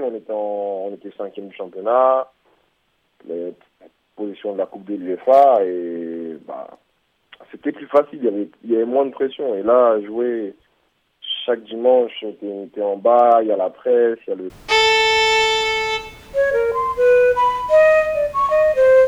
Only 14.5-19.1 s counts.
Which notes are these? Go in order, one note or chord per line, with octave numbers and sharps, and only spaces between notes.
A4
C#5
A#4
C6
B4
B5
D#5
D5
C#6
D#5
C5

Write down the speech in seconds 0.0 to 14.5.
On était, en, on était cinquième du championnat, mais position de la Coupe de l'UEFA, et bah, c'était plus facile. Il y, avait, il y avait moins de pression. Et là, jouer chaque dimanche, t'es t'es en bas, il y a la presse, il y a le